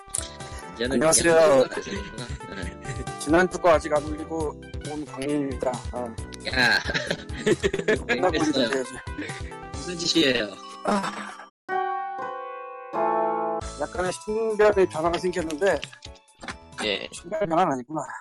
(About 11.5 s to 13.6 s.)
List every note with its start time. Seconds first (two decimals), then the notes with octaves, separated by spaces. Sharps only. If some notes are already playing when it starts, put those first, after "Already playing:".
11.69 F#4 G5
12.18 B4 C5
12.93 E3 A3 F4 C#5